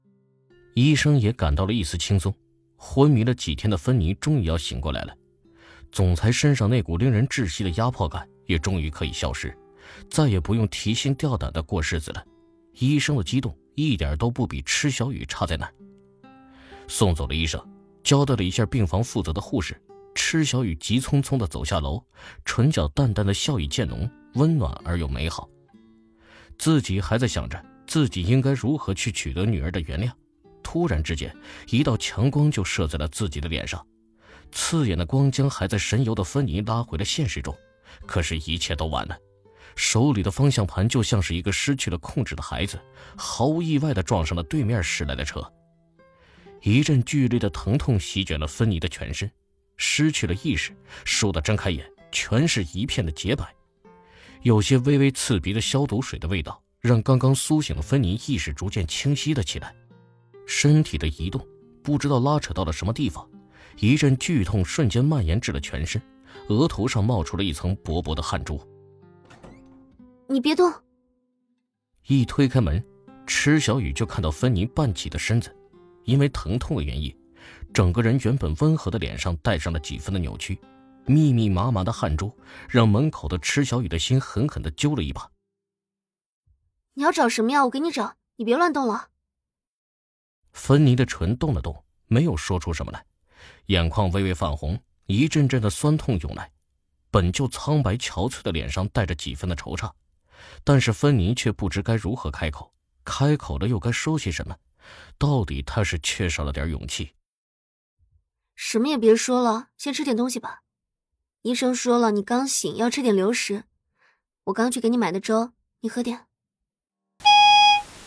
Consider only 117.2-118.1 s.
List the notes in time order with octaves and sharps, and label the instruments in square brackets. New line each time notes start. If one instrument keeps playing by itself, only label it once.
[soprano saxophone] G#5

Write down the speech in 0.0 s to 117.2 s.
医生也感到了一丝轻松，昏迷了几天的芬妮终于要醒过来了。总裁身上那股令人窒息的压迫感也终于可以消失，再也不用提心吊胆的过日子了。医生的激动一点都不比池小雨差在哪。送走了医生，交代了一下病房负责的护士，池小雨急匆匆的走下楼，唇角淡淡的笑意渐浓，温暖而又美好。自己还在想着自己应该如何去取得女儿的原谅。突然之间，一道强光就射在了自己的脸上，刺眼的光将还在神游的芬妮拉回了现实中。可是，一切都晚了，手里的方向盘就像是一个失去了控制的孩子，毫无意外地撞上了对面驶来的车。一阵剧烈的疼痛席卷了芬妮的全身，失去了意识，倏地睁开眼，全是一片的洁白，有些微微刺鼻的消毒水的味道，让刚刚苏醒的芬妮意识逐渐清晰了起来。身体的移动，不知道拉扯到了什么地方，一阵剧痛瞬间蔓延至了全身，额头上冒出了一层薄薄的汗珠。你别动！一推开门，池小雨就看到芬妮半起的身子，因为疼痛的原因，整个人原本温和的脸上带上了几分的扭曲，密密麻麻的汗珠让门口的池小雨的心狠狠的揪了一把。你要找什么呀？我给你找，你别乱动了。芬妮的唇动了动，没有说出什么来，眼眶微微泛红，一阵阵的酸痛涌来，本就苍白憔悴的脸上带着几分的惆怅，但是芬妮却不知该如何开口，开口了又该说些什么，到底她是缺少了点勇气。什么也别说了，先吃点东西吧。医生说了，你刚醒要吃点流食，我刚去给你买的粥，你喝点。